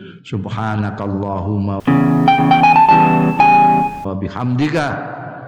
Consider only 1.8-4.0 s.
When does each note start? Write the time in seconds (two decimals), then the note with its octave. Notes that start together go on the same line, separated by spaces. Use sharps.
1.87 E2 C#3
2.28 G5
2.38 E2 C#3
2.51 G5
2.63 G#5
2.76 A5
2.89 E2 C#3 E3 G3 A5
3.39 E2 C#3 G3 G#5